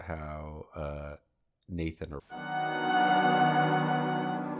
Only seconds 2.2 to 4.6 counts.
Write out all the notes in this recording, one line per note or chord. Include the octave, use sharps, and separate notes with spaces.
D#3 F#3 B3 D4 F#5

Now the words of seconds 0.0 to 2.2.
how uh, Nathan or